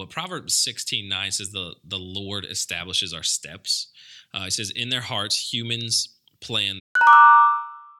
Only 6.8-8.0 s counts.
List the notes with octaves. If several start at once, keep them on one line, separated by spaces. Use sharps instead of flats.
F#6
A#5
D6
E6